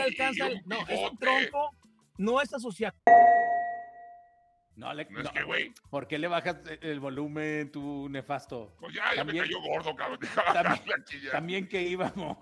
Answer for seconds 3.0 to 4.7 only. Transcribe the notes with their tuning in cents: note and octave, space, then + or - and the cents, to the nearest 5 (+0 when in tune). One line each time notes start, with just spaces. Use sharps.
F5 +5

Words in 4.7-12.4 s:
No, le, No es no, que, güey, ¿Por qué le bajas el volumen, tu nefasto? pues ya, ya me También- cayó gordo, cabrón. Bajarle aquí ya. También que íbamos.